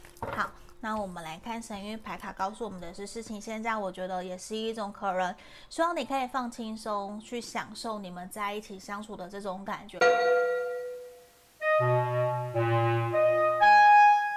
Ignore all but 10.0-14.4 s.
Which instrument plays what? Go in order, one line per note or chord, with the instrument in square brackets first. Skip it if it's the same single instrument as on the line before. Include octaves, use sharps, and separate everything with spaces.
[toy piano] B4 F5
[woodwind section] D#5
B2
A#2
D#5
G#5